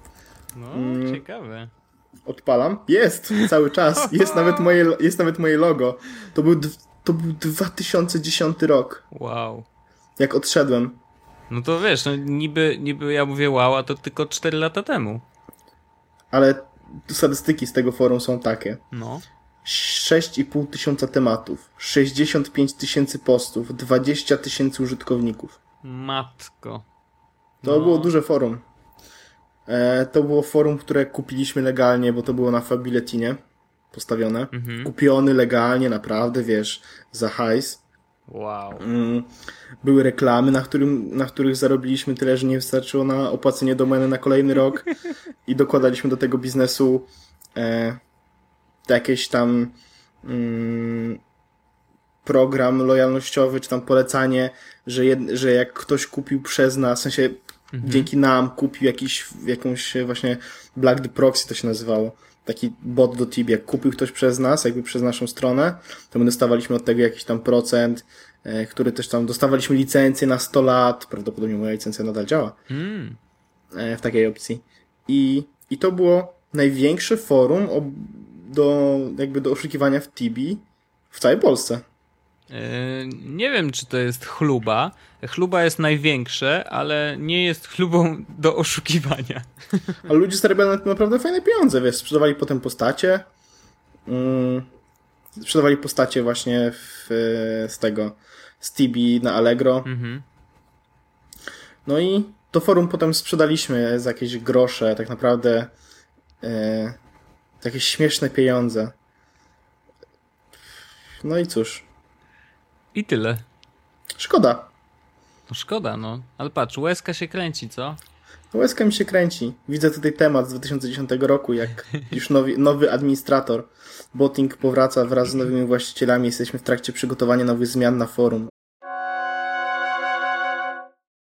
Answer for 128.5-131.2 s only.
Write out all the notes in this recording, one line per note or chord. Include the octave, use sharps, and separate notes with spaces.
C4 F4 C5 C#5 F#5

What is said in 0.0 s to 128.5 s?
No, Mm. ciekawe. Odpalam. Jest cały czas. Jest nawet moje, jest nawet moje logo. To był, to był 2010 rok, Wow. jak odszedłem. No to wiesz, no niby, niby ja mówię wow, a to tylko 4 lata temu. Ale statystyki z tego forum są takie. No. 6,5 tysiąca tematów, 65 tysięcy postów, 20 tysięcy użytkowników. Matko. To No. było duże forum. E, to było forum, które kupiliśmy legalnie, bo to było na Fabiletinie postawione. Mhm. Kupiony legalnie, naprawdę, wiesz, za hajs. Wow. Mm, Były reklamy, na, którym, na których zarobiliśmy tyle, że nie wystarczyło na opłacenie domeny na kolejny rok i dokładaliśmy do tego biznesu e, jakieś tam mm, program lojalnościowy, czy tam polecanie, że, jed, że jak ktoś kupił przez nas, w sensie dzięki nam kupił jakiś, jakąś właśnie Black the Proxy to się nazywało, taki bot do Tibi, jak kupił ktoś przez nas, jakby przez naszą stronę, to my dostawaliśmy od tego jakiś tam procent, e, który też tam, dostawaliśmy licencję na 100 lat, prawdopodobnie moja licencja nadal działa Mm. e, w takiej opcji. I, i to było największe forum o, do, jakby do oszukiwania w Tibi w całej Polsce. Yy, nie wiem, czy to jest chluba. Chluba jest największe, ale nie jest chlubą do oszukiwania. Ale ludzie zarabiali na tym naprawdę fajne pieniądze, wiesz, sprzedawali potem postacie, mm, sprzedawali postacie właśnie w, z tego, z Tibi na Allegro. Mhm. No i to forum potem sprzedaliśmy za jakieś grosze, tak naprawdę e, jakieś śmieszne pieniądze. No i cóż, I tyle. szkoda. No szkoda, no. Ale patrz, łezka się kręci, co? Łezka mi się kręci. Widzę tutaj temat z 2010 roku, jak już nowy, nowy administrator. Botting powraca wraz z nowymi właścicielami. Jesteśmy w trakcie przygotowania nowych zmian na forum.